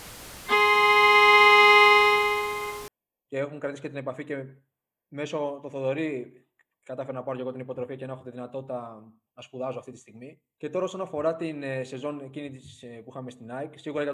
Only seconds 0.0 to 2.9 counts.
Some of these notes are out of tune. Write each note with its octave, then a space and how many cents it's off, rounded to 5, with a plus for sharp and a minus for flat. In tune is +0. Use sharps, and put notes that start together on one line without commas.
G#4 +0 C6 +0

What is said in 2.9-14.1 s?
Και έχουν κρατήσει και την επαφή και μέσω του Θοδωρή κατάφερα να πάρω και εγώ την υποτροφία και να έχω τη δυνατότητα να σπουδάζω αυτή τη στιγμή. Και τώρα, όσον αφορά την ε, σεζόν εκείνη ε, που είχαμε στην ΑΕΚ, σίγουρα για